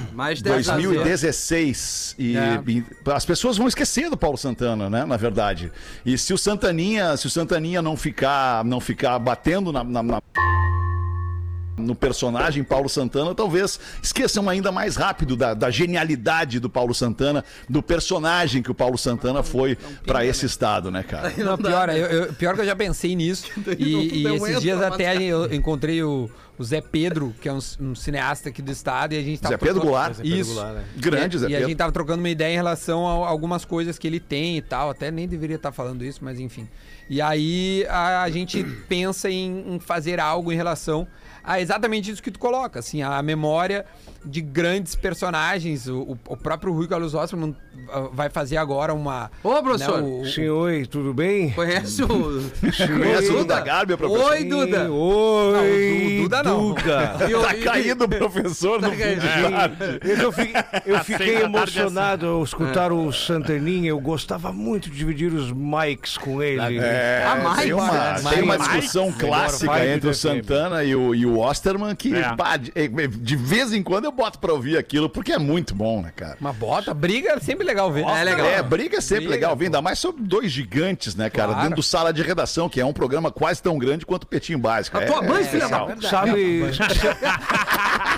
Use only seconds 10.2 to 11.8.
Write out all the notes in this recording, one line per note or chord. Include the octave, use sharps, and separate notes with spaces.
F2 C6 C#6 A6 A#6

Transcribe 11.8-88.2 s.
no personagem Paulo Santana, talvez esqueçam ainda mais rápido da, da genialidade do Paulo Santana, do personagem que o Paulo Santana foi pra esse estado, né, cara? Não, pior, eu, eu- pior que eu já pensei nisso. e e esses dias até eu encontrei o, o Zé Pedro, que é um, um cineasta aqui do estado, e a gente tava Zé Pedro trocando- Goulart. Zé Pedro Isso. Goulart, né? Grande e, Zé E a Pedro. gente tava trocando uma ideia em relação a algumas coisas que ele tem e tal. Até nem deveria estar falando isso, mas enfim. E aí a, a gente pensa em, em fazer algo em relação a exatamente isso que tu coloca, assim, a memória de grandes personagens. O, o- o próprio Rui Carlos Osterman ah, vai fazer agora uma. Ô, professor. né, o- o- Sim, oi, tudo bem? Conhece o. Conhece o Duda Garbi, professor? Oi, Duda. Não, Oi, o Duda não. Duda. E o- Tá e- caído o professor no fim tarde. Eu, fi- eu fiquei tarde emocionado ao escutar o Santaninha. Eu gostava muito de dividir os mics com ele. É, Ah, mais, tem, uma, mais, tem uma discussão clássica entre o Santana e o, e o Osterman que É. pá, de, eh, de vez em quando eu boto pra ouvir aquilo porque é muito bom, né, cara? Uma bota, briga é sempre legal ver. É legal. É, briga é sempre Briga, legal, vem ainda mais sobre dois gigantes, né, cara? Claro. Dentro do sala de redação, que é um programa quase tão grande quanto o Petinho Básico. A É- tua mãe, é filha da legal. Sabe,